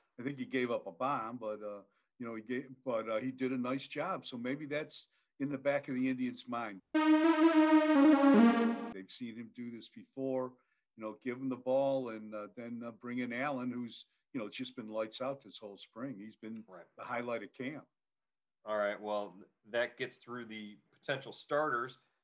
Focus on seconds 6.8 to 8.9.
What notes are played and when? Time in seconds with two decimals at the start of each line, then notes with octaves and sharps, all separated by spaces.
6.94 D#4
7.24 E4
7.33 D#4
7.43 E4
7.53 D#4
7.95 C#4
8.05 D#4
8.13 C#4
8.34 G#3
8.39 A#3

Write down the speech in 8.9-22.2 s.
They've seen him do this before. You know, give him the ball and uh, then uh, bring in Allen, who's you know just been lights out this whole spring. He's been right. the highlight of camp. All right. Well, that gets through the potential starters.